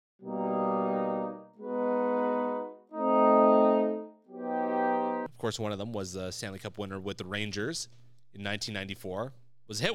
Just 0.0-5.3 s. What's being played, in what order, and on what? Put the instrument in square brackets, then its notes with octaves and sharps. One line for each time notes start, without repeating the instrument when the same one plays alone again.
[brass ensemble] B2 G3 A#3 D#4
G#3 B3 D#4 F#4 B4
A3 C4 D#4
F#3 B3 D#4 G4 C5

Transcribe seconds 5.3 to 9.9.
of course, one of them was a Stanley Cup winner with the Rangers in 1994, was hit